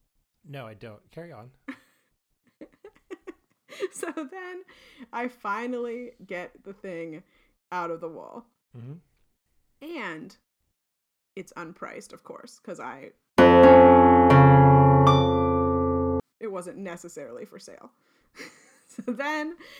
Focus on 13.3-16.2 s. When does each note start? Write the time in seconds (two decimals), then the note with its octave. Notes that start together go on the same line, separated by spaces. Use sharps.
13.38 F2
13.63 C#4
14.30 C#3
15.07 D6